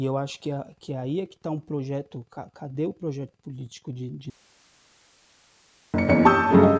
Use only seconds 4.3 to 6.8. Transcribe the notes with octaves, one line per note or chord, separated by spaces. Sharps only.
F#1 C#7
F#1 E2 C#5 C#7
G4 A5 C#6 D#6 E6 G6
G2 C#3 F#3 G#3 A3
D#5